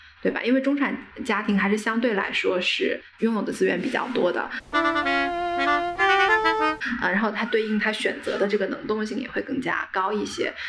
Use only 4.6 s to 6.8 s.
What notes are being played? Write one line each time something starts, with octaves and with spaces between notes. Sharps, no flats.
D4 E4
D4
D4
C#4 F4
C#4
D4
F4 G4
F#4
F#4
F4 A4
E4
D#4